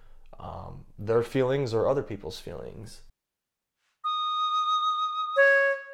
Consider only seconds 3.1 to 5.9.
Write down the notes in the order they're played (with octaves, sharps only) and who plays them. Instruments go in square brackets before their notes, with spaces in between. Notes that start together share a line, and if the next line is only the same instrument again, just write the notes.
[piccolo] D#6
[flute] C#5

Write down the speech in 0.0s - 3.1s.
um, their feelings or other people's feelings.